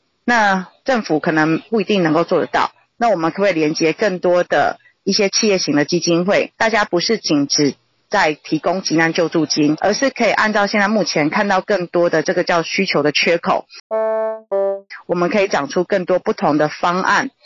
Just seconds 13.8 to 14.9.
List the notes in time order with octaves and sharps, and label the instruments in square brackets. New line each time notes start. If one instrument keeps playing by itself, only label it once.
[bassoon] A3
G3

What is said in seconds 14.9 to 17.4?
我们可以讲出更多不同的方案。